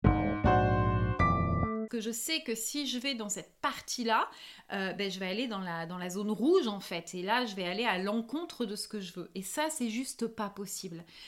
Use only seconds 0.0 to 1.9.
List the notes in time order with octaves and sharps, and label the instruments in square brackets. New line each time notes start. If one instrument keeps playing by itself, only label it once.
[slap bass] D#1 E2 G#3 [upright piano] G#2
[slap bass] A#1 G#2 [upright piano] D4 F#4 C5
[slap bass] D#1 F2 E3 [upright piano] D6 B6
[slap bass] A3